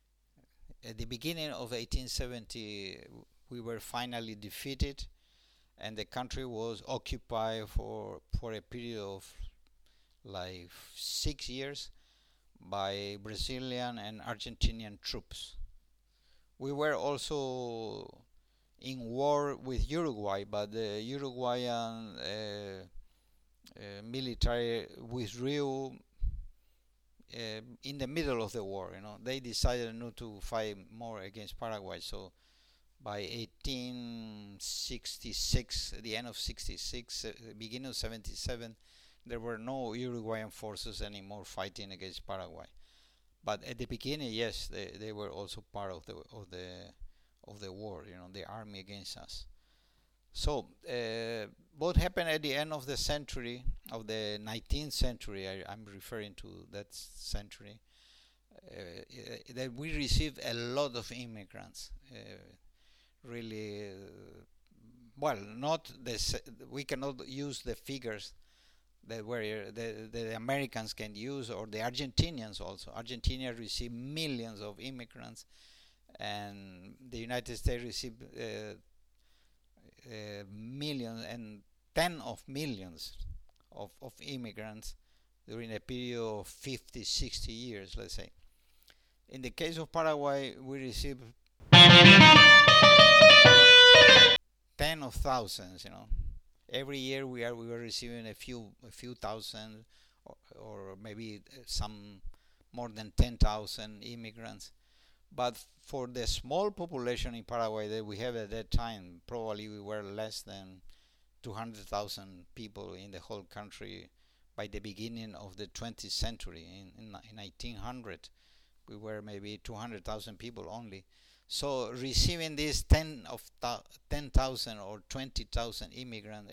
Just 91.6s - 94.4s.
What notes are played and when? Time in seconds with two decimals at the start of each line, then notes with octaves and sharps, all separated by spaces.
91.74 F3
91.90 F3
92.05 G3
92.20 D#4
92.36 D5
92.68 D#5
92.83 D5
92.99 D#5
93.21 D#5
93.30 D5
93.46 B4
93.95 D#5
94.02 D5
94.09 C5
94.17 B4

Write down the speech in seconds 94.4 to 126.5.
ten of thousands. You know, every year we are we were receiving a few a few thousand, or, or maybe some more than ten thousand immigrants. But for the small population in Paraguay that we have at that time, probably we were less than 200,000 people in the whole country by the beginning of the 20th century. In, in, in 1900, we were maybe 200,000 people only. So receiving these 10 of 10,000 or 20,000 immigrants